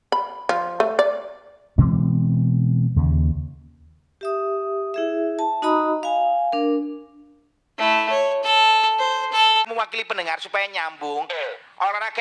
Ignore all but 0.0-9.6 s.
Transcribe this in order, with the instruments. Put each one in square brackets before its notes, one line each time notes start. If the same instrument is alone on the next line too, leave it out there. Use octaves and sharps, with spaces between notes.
[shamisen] B5
F3
A3
D5
[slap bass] B2 E3 G#3 C4
D#2 C#3
[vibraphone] G4 E5 D#6
E4 G#4 E5
A5
D#4 F#4 D#5 A#5 B5 D#6
F5 G#5
D4 A#4
[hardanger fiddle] A3 E4
C#5
A4
C5
A4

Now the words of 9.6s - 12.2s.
mewakili pendengar supaya nyambung. Oke. olahraga